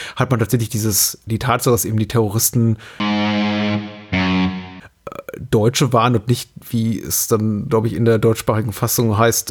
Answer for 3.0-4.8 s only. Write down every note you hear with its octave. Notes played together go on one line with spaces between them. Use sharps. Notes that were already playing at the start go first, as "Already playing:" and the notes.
Already playing: G#2
F#2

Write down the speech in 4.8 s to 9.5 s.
äh, Deutsche waren und nicht, wie es dann, glaube ich, in der deutschsprachigen Fassung heißt,